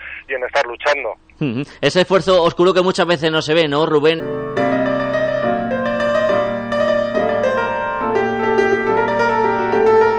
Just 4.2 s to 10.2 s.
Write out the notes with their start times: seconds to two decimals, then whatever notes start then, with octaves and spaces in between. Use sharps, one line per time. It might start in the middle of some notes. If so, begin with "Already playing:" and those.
Already playing: C3 D#3 F#3 A3 D5
4.56 C3 G3 A#3 D5
4.72 D#5
4.86 D5
5.00 D5
5.13 D#5
5.28 D5
5.42 A#2 F#3 A#3 D5
5.71 C5
5.86 D5
6.00 D5
6.15 D#5
6.29 A#2 G3 A#3 D5
6.72 D5
6.80 D#5
6.88 D5
7.14 A2 G3 A#3 D#5
7.29 D5
7.43 C5
7.57 A#4
8.01 A#2 A3 A4
8.15 G4
8.39 A4
8.43 G4
8.58 G4
8.72 G4
8.87 A#2 G3 A#3 A4
8.97 A#4
9.08 D5
9.19 A#4
9.29 A4
9.44 G4
9.59 F#4
9.72 A2 A3 G4
9.86 A4
10.01 A#4